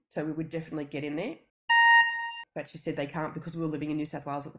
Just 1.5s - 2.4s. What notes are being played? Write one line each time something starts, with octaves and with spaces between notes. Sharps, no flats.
A#5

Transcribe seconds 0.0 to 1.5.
So we would definitely get in there.